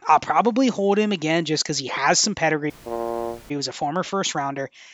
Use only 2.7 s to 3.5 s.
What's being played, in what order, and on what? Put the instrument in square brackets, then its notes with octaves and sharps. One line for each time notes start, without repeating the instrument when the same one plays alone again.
[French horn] A#2